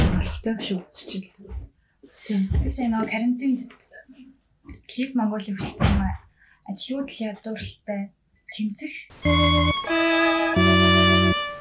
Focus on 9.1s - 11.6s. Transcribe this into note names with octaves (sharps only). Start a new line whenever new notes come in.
E2 D4 C6 C#6
E4 D#5 G#5
F#2 F#3 E4 D5